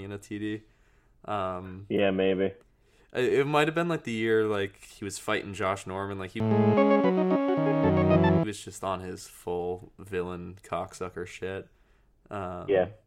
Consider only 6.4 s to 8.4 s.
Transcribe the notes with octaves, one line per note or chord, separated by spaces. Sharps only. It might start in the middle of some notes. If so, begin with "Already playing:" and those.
Already playing: A2
G#3
C#4 C#5
C#5
F#3 B4
D#4
C#4 D#4
F#4
D#3
G#4
F#2 A4
C#5
E3 D#5
A5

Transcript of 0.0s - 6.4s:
in a TD. Um, yeah, maybe. it might have been like the year like he was fighting Josh Norman, like he